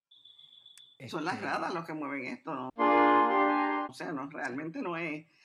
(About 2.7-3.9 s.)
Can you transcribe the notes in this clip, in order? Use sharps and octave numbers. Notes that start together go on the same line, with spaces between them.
A#3 D4 F4 G#4 C6
D4 G4 C6
G#5
A#5
C6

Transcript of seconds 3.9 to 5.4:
o sea, no, realmente no es...